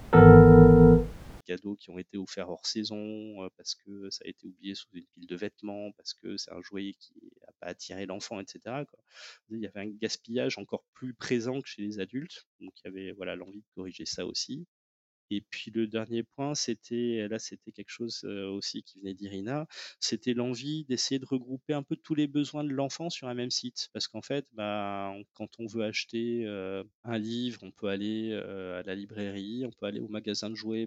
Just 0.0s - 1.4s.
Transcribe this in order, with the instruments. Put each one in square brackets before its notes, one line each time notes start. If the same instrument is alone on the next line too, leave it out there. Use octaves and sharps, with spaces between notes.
[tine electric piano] G#1 E3 B3 A4 A#4